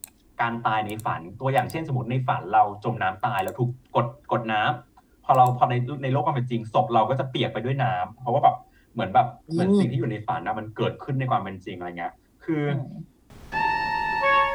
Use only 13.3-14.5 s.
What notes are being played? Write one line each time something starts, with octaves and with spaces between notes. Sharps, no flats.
A5 A#5
C#5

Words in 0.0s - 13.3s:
การตายในฝันตัวอย่างเช่นสมมติในฝันเราจมน้ำตายแล้วถูกกดกดน้ำพอเราพอในในโลกความเป็นจริงศพเราก็จะเปียกไปด้วยน้ำเพราะว่าแบบเหมือนแบบเหมือนอืมสิ่งที่อยู่ในฝันนะมันเกิดขึ้นในความเป็นจริงอะไรเงี้ย คืออม